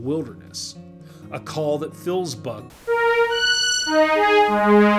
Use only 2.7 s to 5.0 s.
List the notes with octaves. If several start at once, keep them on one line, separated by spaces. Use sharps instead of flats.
A#4
F#6
D#4
G#4
G#3